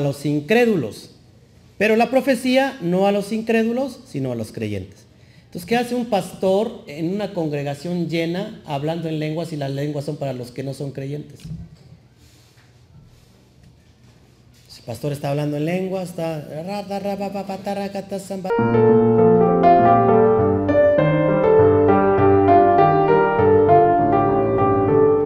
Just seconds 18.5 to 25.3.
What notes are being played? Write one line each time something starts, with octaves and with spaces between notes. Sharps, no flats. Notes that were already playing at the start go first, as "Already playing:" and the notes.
Already playing: A#4
A#2
A4
A#2
F3 A4
G4
C4
F4
A#2
G4
G3 A4
G2
D4 D5
D#3 C5
G3
A4
G2
G3 G4
G2 G4
D4 F4
D#3 G4
G3 A#4
G2 A4
D3 F4
A1
G4
A1
G2 G4
D3 A4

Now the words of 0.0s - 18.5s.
los incrédulos. Pero la profecía no a los incrédulos, sino a los creyentes. Entonces, ¿qué hace un pastor en una congregación llena hablando en lenguas y las lenguas son para los que no son creyentes? Pastor está hablando en lenguas, está...